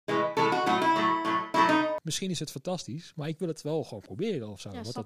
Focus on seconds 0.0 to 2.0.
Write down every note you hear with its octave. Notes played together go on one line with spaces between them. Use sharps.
A2 E3 G#3
A2 E3 G#3 A4
F#4
A2 F#3 A3 F#4
E4
A2 F#3 A3
A2 F#3 A3
A2 F#3 A3 E4
D#4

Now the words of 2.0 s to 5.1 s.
misschien is het fantastisch, maar ik wil het wel gewoon proberen of zo, wat dat